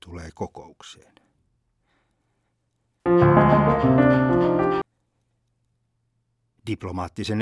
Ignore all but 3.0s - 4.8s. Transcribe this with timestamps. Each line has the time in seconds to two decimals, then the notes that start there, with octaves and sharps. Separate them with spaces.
3.06 F3
3.22 D2
3.37 G#3
3.52 G#3
3.67 A#3
3.83 C3
3.98 D4
4.13 D4
4.29 F3
4.43 D#4
4.59 G4